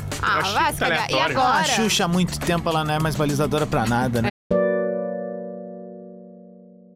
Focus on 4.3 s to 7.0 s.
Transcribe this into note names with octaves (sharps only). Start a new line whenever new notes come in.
F#3 A#3 B4 D5